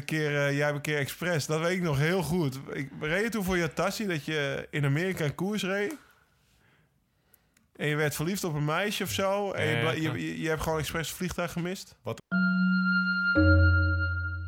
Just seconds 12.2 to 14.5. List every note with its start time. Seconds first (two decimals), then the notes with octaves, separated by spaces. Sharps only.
12.32 F#3 F6
13.35 F2 D#4 C#5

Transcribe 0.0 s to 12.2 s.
een keer, eh, jij hebt een keer expres. Dat weet ik nog heel goed. Ik reed je toen voor je tassie dat je in Amerika een koers reed. En je werd verliefd op een meisje of zo. En je, je, je, je hebt gewoon expres het vliegtuig gemist. Wat